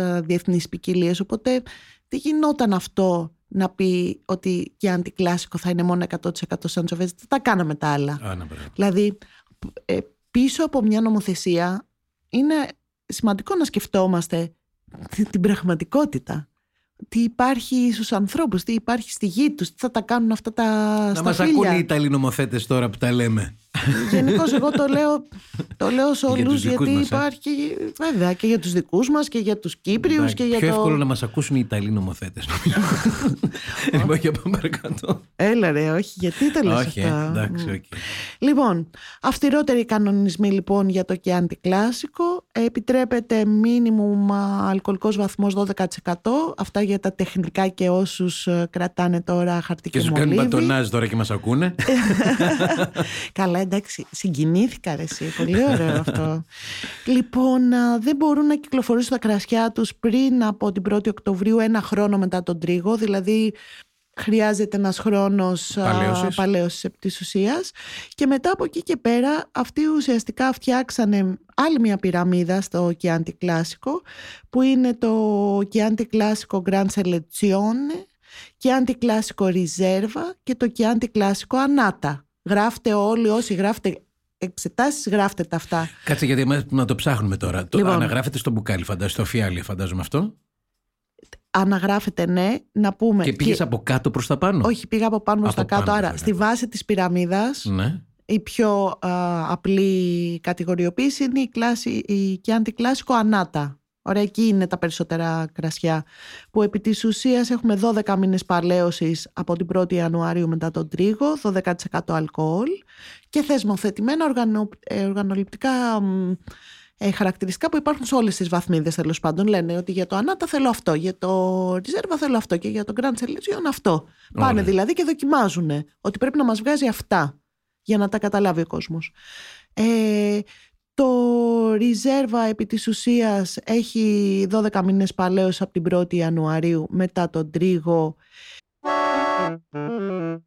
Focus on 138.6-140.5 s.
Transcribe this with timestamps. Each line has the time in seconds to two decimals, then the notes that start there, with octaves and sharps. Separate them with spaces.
138.84 D4 F#4 C#5 E5
139.14 C#4
139.38 F#3
139.44 E3
139.74 D3
139.88 A#3
139.99 G3
140.09 F#3
140.19 E3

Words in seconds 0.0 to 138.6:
ε, διεθνείς ποικιλίες, οπότε δεν γινόταν αυτό να πει ότι και αντικλάσικο θα είναι μόνο 100% σαντζοβέζε. Δεν τα κάναμε τα άλλα; Α, να, μπράβο. Δηλαδή, ε, πίσω από μια νομοθεσία είναι σημαντικό να σκεφτόμαστε τη- την πραγματικότητα. Τι υπάρχει στους ανθρώπους, τι υπάρχει στη γη τους, τι θα τα κάνουν αυτά τα Να μας ακούνε οι σταφύλια. Ιταλοί νομοθέτες τώρα που τα λέμε. Γενικώς εγώ το λέω, το λέω σε Για τους όλους δικούς γιατί μας, ε. υπάρχει βέβαια και για τους δικούς μας και για τους Κύπριους Εντάξει, και για πιο το... εύκολο να μας ακούσουν οι Ιταλοί νομοθέτες. λοιπόν, για πάμε παρακάτω. Έλα ρε, όχι, γιατί τα λες Όχι, ε, αυτά; εντάξει, οκ. Λοιπόν, αυστηρότεροι κανονισμοί λοιπόν για το και αντικλάσικο. Επιτρέπεται μίνιμουμ α, αλκοολικός βαθμός 12%. Αυτά για τα τεχνικά και όσους ε, κρατάνε τώρα χαρτί και, Και σου κάνουν μολύβι. πατονάζ τώρα και μας ακούνε. Καλά, εντάξει, συγκινήθηκα ρε εσύ, πολύ ωραίο αυτό. λοιπόν, α, δεν μπορούν να κυκλοφορήσουν τα κρασιά τους πριν από την 1η Οκτωβρίου ένα χρόνο μετά τον τρίγο, δηλαδή χρειάζεται ένας χρόνος α, Παλαίωσης. παλαίωσης επί της ουσίας και μετά από εκεί και πέρα αυτοί ουσιαστικά φτιάξανε άλλη μια πυραμίδα στο Chianti Classico που είναι το Chianti Classico Grand Selezione Chianti Classico Riserva και το Chianti Classico Anata. Γράφτε όλοι όσοι γράφετε εξετάσεις γράφτε τα αυτά. Κάτσε γιατί εμάς να το ψάχνουμε τώρα. Το Λοιπόν. αναγράφεται στο μπουκάλι, φαντάζομαι, στο φιάλι, φαντάζομαι αυτό. Αναγράφετε ναι, να πούμε. Και πήγες από κάτω προς τα πάνω; Όχι, πήγα από πάνω προς Από τα κάτω. πάνω, Άρα, βέβαια. στη βάση της πυραμίδας, Ναι. η πιο α, απλή κατηγοριοποίηση είναι η, κλάση, η Chianti Classico Anata. Ωραία, εκεί είναι τα περισσότερα κρασιά. Που επί της ουσίας έχουμε 12 μήνες παλαίωσης από την 1η Ιανουαρίου μετά τον τρίγο, 12% αλκοόλ και θεσμοθετημένα οργανο, ε, οργανοληπτικά μ, ε, χαρακτηριστικά που υπάρχουν σε όλες τις βαθμίδες τέλος πάντων. Λένε ότι για το Ανάτα θέλω αυτό, για το Reserva θέλω αυτό και για το Grand Selection αυτό. Πάνε Ωραία. δηλαδή και δοκιμάζουν ότι πρέπει να μας βγάζει αυτά για να τα καταλάβει ο κόσμος. Ε, το Reserva επί της ουσίας έχει 12 μήνες παλαίως από την 1η Ιανουαρίου μετά τον Τρίγο